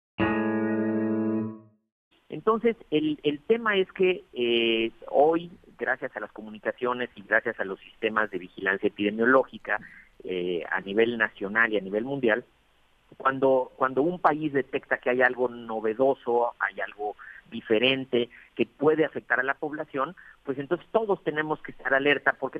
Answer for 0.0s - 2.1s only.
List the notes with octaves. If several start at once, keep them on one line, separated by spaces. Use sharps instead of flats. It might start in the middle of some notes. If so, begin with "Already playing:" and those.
A2 G#3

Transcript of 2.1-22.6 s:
Entonces, el, el tema es que eh, hoy, gracias a las comunicaciones y gracias a los sistemas de vigilancia epidemiológica eh, a nivel nacional y a nivel mundial, cuando, cuando un país detecta que hay algo novedoso, hay algo diferente que puede afectar a la población, pues entonces todos tenemos que estar alerta porque